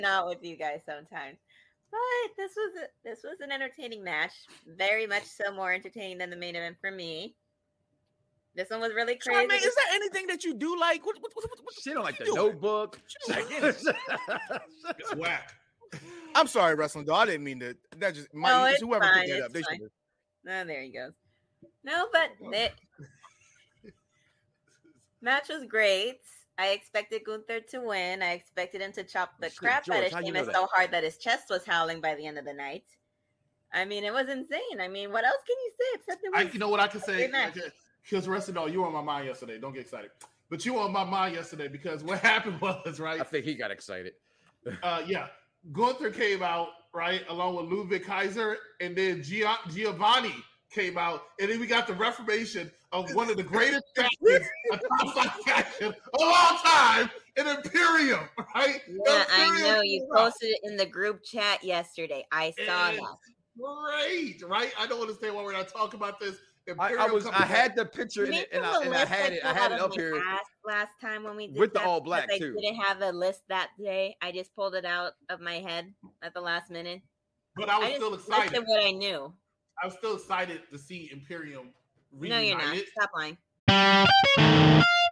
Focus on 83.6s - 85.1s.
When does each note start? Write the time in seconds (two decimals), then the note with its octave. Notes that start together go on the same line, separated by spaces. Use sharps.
83.69 G3
84.05 F5 G5
84.24 C#5
84.38 D#3 A3
84.80 F5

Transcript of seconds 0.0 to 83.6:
Not with you guys sometimes. But this was a, this was an entertaining match. Very much so more entertaining than the main event for me. This one was really crazy. Charmaine, is there anything that you do like? What, what, what, what, what She don't like the doing? Notebook. She don't like anything. It's whack. I'm sorry, wrestling though. I didn't mean to. That just No, my it's whoever fine, picked that it's up. They fine. should. Oh, there you go. No, but oh. the match was great. I expected Gunther to win. I expected him to chop the Shit, crap George, out of how Sheamus so hard that his chest was howling by the end of the night. I mean, it was insane. I mean, what else can you say except it I, was you know what I can say? Great match. Because wrestling doll, you were on my mind yesterday. Don't get excited. But you were on my mind yesterday because what happened was right. I think he got excited. uh, yeah, Gunther came out right along with Ludwig Kaiser, and then Gia- Giovanni came out, and then we got the reformation of one of the greatest factions, a top five faction of all time, in Imperium, right? Yeah, I know you posted it in the group chat yesterday. I saw And- that. Great, right? I don't understand why we're not talking about this. I, I was. I had the picture in it, and pull I, a and I had it. I had it up here. Last, last time when we did With the that all because black, I too. didn't have a list that day. I just pulled it out of my head at the last minute. but I was I still listed excited. what I knew. I was still excited to see Imperium No, you're not. Stop lying.